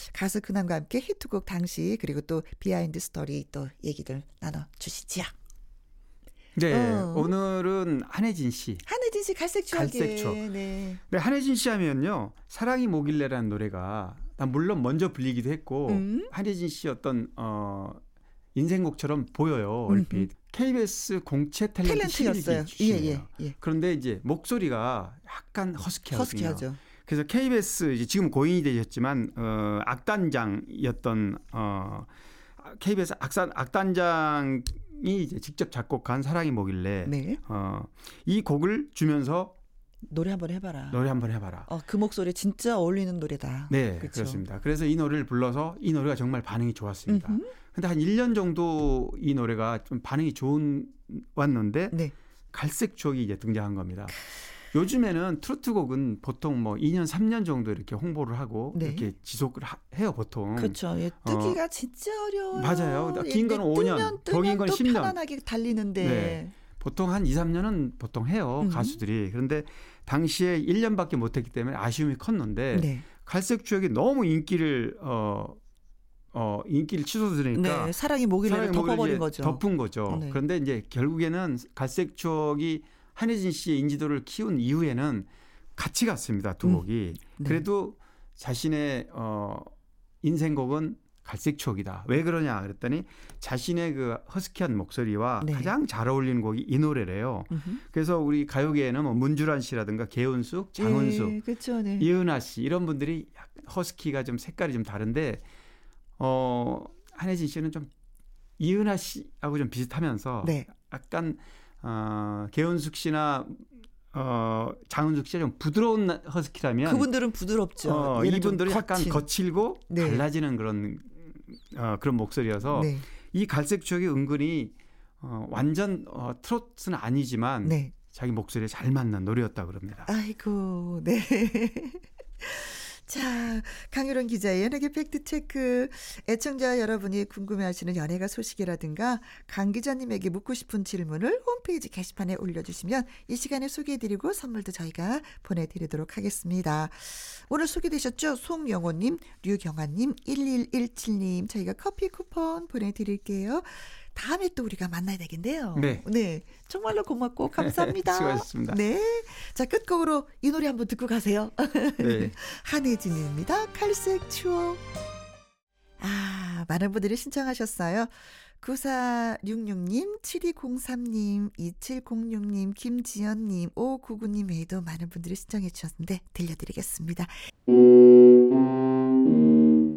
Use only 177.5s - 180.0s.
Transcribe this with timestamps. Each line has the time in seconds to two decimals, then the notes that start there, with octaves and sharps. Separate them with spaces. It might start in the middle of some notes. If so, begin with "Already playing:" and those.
177.68 B2
178.51 C3
179.25 D#2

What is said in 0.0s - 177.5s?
가수 근황과 함께 히트곡 당시, 그리고 또 비하인드 스토리 또 얘기들 나눠주시지요. 네, 어. 오늘은 한혜진 씨. 한혜진 씨 갈색 추억에. 갈색 추억. 네. 네, 한혜진 씨 하면요. 사랑이 뭐길래라는 노래가 난 물론 먼저 불리기도 했고 음. 한혜진 씨 어떤 어 인생곡처럼 보여요. 얼핏. KBS 공채 탤런트 탤런트였어요. 예. 예, 예. 그런데 이제 목소리가 약간 허스키하거든요. 허스키하죠. 그래서 KBS 이제 지금 고인이 되셨지만 어 악단장이었던 어 KBS 악산 악단장이 이제 직접 작곡한 사랑이 뭐길래 네. 어이 곡을 주면서 노래 한번 해봐라. 노래 한번 해봐라. 어, 그 목소리 진짜 어울리는 노래다. 네, 그쵸? 그렇습니다 그래서 이 노래를 불러서 이 노래가 정말 반응이 좋았습니다. 근데 한 1년 정도 이 노래가 좀 반응이 좋은 왔는데 네. 갈색 추억이 이제 등장한 겁니다. 요즘에는 트로트 곡은 보통 뭐 2년, 3년 정도 이렇게 홍보를 하고 네. 이렇게 지속을 하- 해요, 보통. 그렇죠. 예, 뜨기가 진짜 어려워요. 맞아요. 예, 긴 뜨면 5년, 뜨면 더긴 거는 또 10년. 편안하게 달리는데. 네. 보통 한 2, 3년은 보통 해요, 음. 가수들이. 그런데 당시에 1년밖에 못 했기 때문에 아쉬움이 컸는데 네. 갈색 추억이 너무 인기를 어, 어, 인기를 치솟으니까 네. 사랑이 목을 덮어버린 거죠. 덮은 거죠. 네. 그런데 이제 결국에는 갈색 추억이 한혜진 씨의 인지도를 키운 이후에는 같이 갔습니다. 두 음. 곡이. 네. 그래도 자신의 어 인생곡은 갈색 추억이다. 왜 그러냐 그랬더니 자신의 그 허스키한 목소리와 네. 가장 잘 어울리는 곡이 이 노래래요. 음흠. 그래서 우리 가요계에는 뭐 문주란 씨라든가 개은숙, 장은숙, 네, 그렇죠. 네. 이은하 씨 이런 분들이 허스키가 좀 색깔이 좀 다른데 어 한혜진 씨는 좀 이은하 씨하고 좀 비슷하면서 네. 약간 어 개은숙 씨나 어 장은숙 씨가 좀 부드러운 허스키라면 그분들은 부드럽죠. 어, 이분들은 약간. 거칠고 네. 달라지는 그런 어, 그런 목소리여서 네. 이 갈색 추억이 은근히 어, 완전 어, 트로트는 아니지만 네. 자기 목소리에 잘 맞는 노래였다 그럽니다. 아이고, 네. 자, 강유론 기자의 연예계 팩트체크. 애청자 여러분이 궁금해하시는 연예가 소식이라든가 강 기자님에게 묻고 싶은 질문을 홈페이지 게시판에 올려주시면 이 시간에 소개해드리고 선물도 저희가 보내드리도록 하겠습니다. 오늘 소개되셨죠? 송영호님, 류경아님, 1117님 저희가 커피 쿠폰 보내드릴게요. 다음에 또 우리가 만나야 되겠네요. 네. 정말로 고맙고 감사합니다. 수고하셨습니다. 네. 자, 끝곡으로 이 노래 한번 듣고 가세요. 네. 한혜진입니다. 칼색 추억. 아, 많은 분들이 신청하셨어요. 9466님, 7203님, 2706님, 김지연님, 599님 외에도 많은 분들이 신청해 주셨는데 들려드리겠습니다.